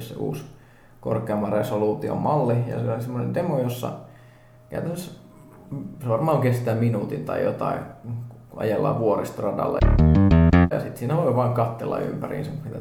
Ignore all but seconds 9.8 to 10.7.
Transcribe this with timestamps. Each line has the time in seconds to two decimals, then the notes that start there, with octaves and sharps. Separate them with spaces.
9.81 D1
9.99 D#2
10.15 G2
10.31 E2
10.53 F2